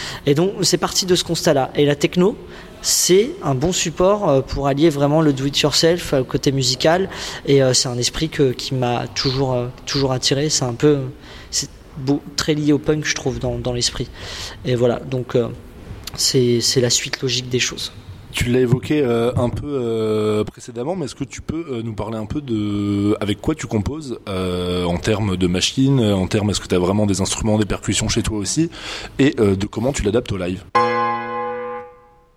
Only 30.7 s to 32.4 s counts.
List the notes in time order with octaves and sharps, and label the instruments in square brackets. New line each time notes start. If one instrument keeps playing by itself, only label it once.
[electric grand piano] A#2 B4 G#5 C6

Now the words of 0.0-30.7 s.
Et donc c'est parti de ce constat-là. Et la techno, c'est un bon support euh, pour allier vraiment le do it yourself au côté musical. Et euh, c'est un esprit qui m'a toujours euh, toujours attiré. C'est un peu c'est très lié au punk je trouve dans, l'esprit. Et voilà. Donc c'est la suite logique des choses tu l'as évoqué euh, un peu euh, précédemment, mais est-ce que tu peux euh, nous parler un peu de avec quoi tu composes en termes de machines, en termes est-ce que tu as vraiment des instruments, des percussions chez toi aussi, et de comment tu l'adaptes au live?